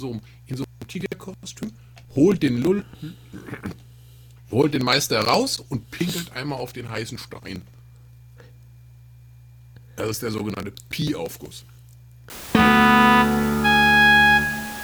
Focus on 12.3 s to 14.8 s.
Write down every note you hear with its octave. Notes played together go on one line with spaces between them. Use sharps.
D2 A3 B3
G#5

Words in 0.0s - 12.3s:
so einem, in so einem Tigerkostüm, holt den Lull, holt den Meister raus und pinkelt einmal auf den heißen Stein. Das ist der sogenannte Pi-Aufguss.